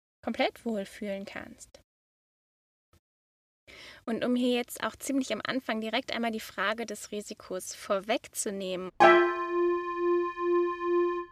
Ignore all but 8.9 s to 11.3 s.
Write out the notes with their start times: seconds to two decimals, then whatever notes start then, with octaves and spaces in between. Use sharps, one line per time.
9.00 F4 E5 G5 G#5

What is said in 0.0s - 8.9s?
komplett wohlfühlen kannst. Und um hier jetzt auch ziemlich am Anfang direkt einmal die Frage des Risikos vorwegzunehmen